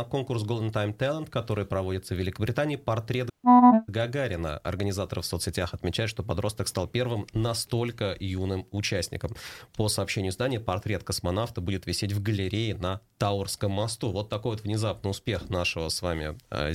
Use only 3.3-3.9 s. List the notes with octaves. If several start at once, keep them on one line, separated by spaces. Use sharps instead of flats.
B3
B3
A3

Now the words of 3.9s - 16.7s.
Гагарина. Организаторы в соцсетях отмечают, что подросток стал первым настолько юным участником. По сообщению издания, портрет космонавта будет висеть в галерее на Таурском мосту. Вот такой вот внезапный успех нашего с вами э,